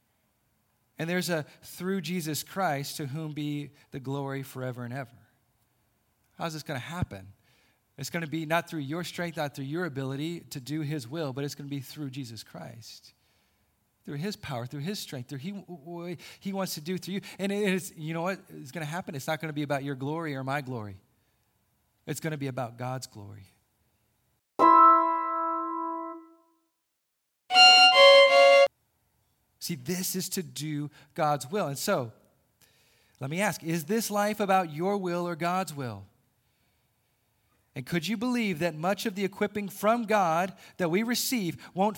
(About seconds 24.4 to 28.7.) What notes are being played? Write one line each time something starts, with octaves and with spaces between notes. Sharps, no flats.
E4 E5 C6 E6
F#5 F6
C#5 C6
C#5 F5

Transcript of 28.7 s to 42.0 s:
See, this is to do God's will. And so, let me ask is this life about your will or God's will? And could you believe that much of the equipping from God that we receive won't